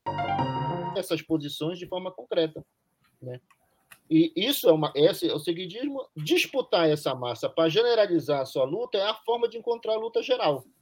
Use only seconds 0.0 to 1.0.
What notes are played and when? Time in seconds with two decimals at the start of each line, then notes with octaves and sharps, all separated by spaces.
0.06 G1 A#5
0.18 F5
0.23 G1 G5
0.39 C3 A#5
0.56 D2
0.71 F3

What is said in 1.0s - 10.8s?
essas posições de forma concreta. Né? E isso é uma, esse é o seguidismo. Disputar essa massa para generalizar a sua luta é a forma de encontrar a luta geral,